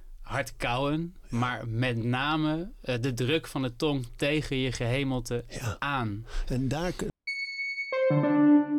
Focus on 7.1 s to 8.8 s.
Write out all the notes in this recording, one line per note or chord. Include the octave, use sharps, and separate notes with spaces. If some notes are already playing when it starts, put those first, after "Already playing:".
C#7
C5
D3
D4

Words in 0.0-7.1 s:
hard kauwen, ja. maar met name uh, de druk van de tong tegen je gehemelte ja. aan. En daar,